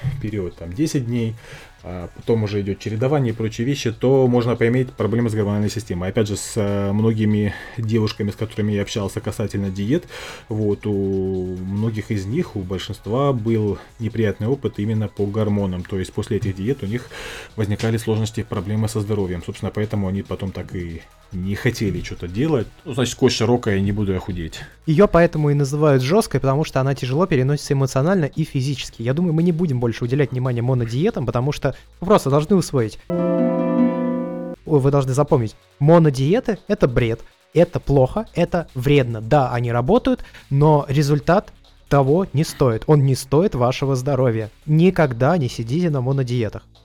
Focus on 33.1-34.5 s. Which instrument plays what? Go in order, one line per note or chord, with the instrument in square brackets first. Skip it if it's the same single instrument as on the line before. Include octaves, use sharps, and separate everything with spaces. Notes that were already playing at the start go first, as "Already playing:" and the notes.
Already playing: [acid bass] F3 [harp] E4
[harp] D4
B3
D4
B3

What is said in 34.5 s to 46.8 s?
вы должны запомнить, монодиеты— это бред, это плохо, это вредно. Да, они работают, но результат того не стоит. Он не стоит вашего здоровья. Никогда не сидите на монодиетах.